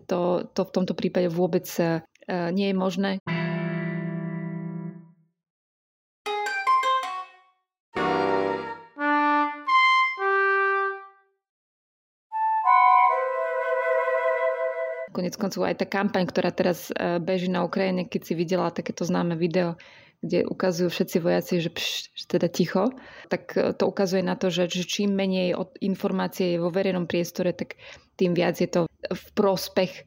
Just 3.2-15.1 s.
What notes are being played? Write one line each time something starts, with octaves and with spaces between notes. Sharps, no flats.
E3 F3 G3 E4
G#4
G5
C6
C5
F#4
G2 E3 A#3 F#4 A#4 D5
D4
C6
G4
A5
F#5 G5 B5 C6
B4 C5 E5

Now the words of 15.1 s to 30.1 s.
Konec koncov aj tá kampaň, ktorá teraz beží na Ukrajine, keď si videla takéto známe video, kde ukazujú všetci vojaci, že, pš, že teda ticho, tak e, to ukazuje na to, že, že čím menej informácie je vo verejnom priestore, tak tým viac je to v prospech